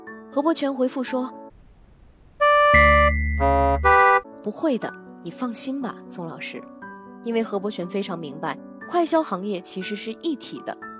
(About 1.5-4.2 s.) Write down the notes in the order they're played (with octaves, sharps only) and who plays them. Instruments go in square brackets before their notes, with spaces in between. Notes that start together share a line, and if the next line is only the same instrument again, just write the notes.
[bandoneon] D5
[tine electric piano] D2 B6 C7
[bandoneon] C#3
G4 B4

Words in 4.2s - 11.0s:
：“不会的。”你放心吧，宗老师，因为何伯权非常明白，快销行业其实是一体的。